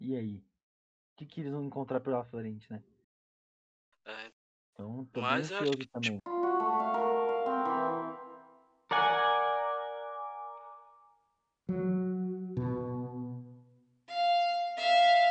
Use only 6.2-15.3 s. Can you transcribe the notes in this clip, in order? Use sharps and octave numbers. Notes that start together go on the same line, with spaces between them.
F4
F#4
A3
F5
A#4
F5
C4
E3
A#4 D5 F#5 G#5
F#3
B2
F5
E5 F5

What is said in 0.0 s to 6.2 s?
E aí? O que, que eles vão encontrar pela frente, né? É, Então, tô bem mas ansioso que, também.